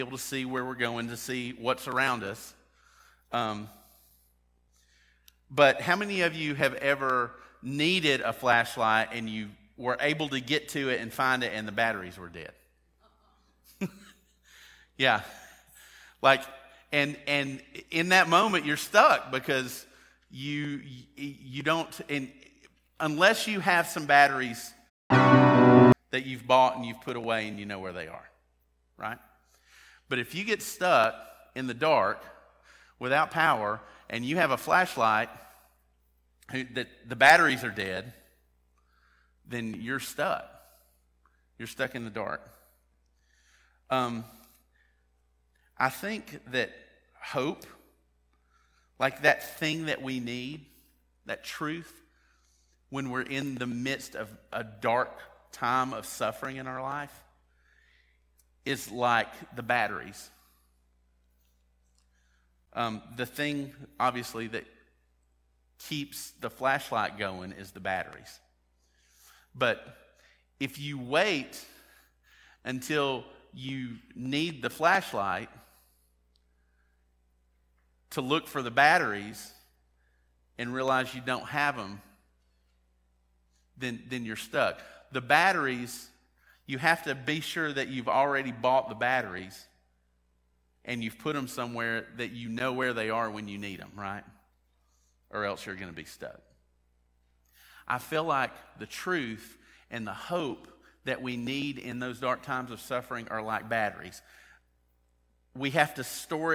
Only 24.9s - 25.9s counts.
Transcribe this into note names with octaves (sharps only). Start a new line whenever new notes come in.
C3 G3 D4 F#4 B4
C3
B2
B2
C3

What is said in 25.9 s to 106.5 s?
that you've bought and you've put away and you know where they are right? But if you get stuck in the dark without power and you have a flashlight that the batteries are dead then you're stuck. You're stuck in the dark. Um, i think that hope like that thing that we need that truth, when we're in the midst of a dark time of suffering in our life, is like the batteries. Um, the thing, obviously, that keeps the flashlight going is the batteries. But if you wait until you need the flashlight to look for the batteries and realize you don't have them, then, then you're stuck. The batteries, you have to be sure that you've already bought the batteries and you've put them somewhere that you know where they are when you need them, right? Or else you're going to be stuck. I feel like the truth and the hope that we need in those dark times of suffering are like batteries. We have to store